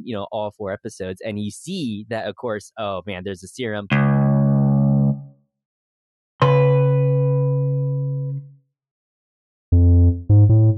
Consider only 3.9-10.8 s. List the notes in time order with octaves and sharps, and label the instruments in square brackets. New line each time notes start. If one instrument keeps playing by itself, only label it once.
[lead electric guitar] C#2
[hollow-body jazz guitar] C#3 C6 [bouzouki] B4
[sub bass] F2
G#2
A2